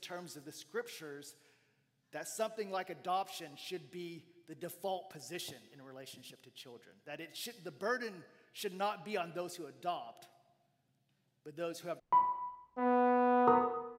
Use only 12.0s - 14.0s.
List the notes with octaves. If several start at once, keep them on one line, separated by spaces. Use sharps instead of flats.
B5
B3
A#4 A#5 D#6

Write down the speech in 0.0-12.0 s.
terms of the scriptures, that something like adoption should be the default position in relationship to children. That it should, the burden should not be on those who adopt, but those who have